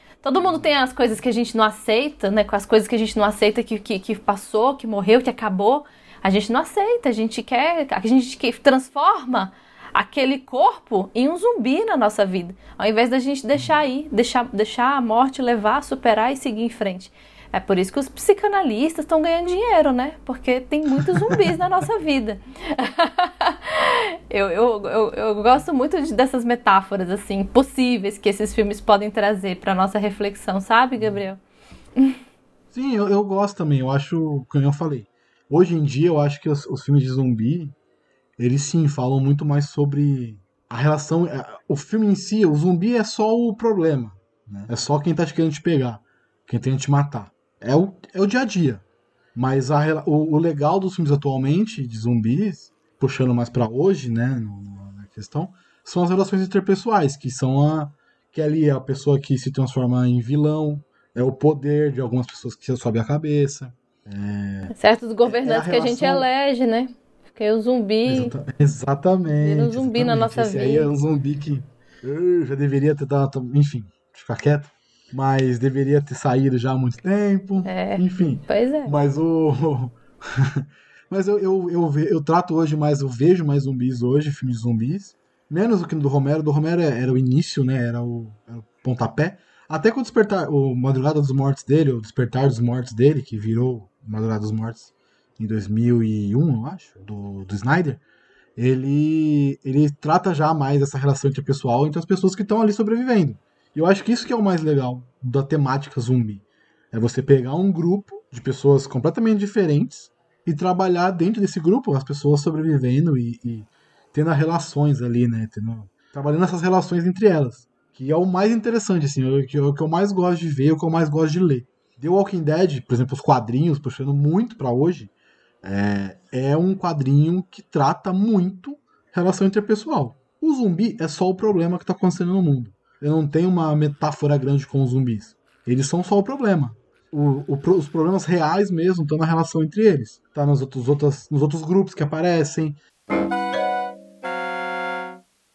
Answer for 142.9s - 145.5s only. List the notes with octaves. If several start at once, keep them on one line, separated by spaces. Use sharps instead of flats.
D#2 G#2 G3 C#4 E4
B4 F#5
C5 C#5 D#5
F#3 C4 F5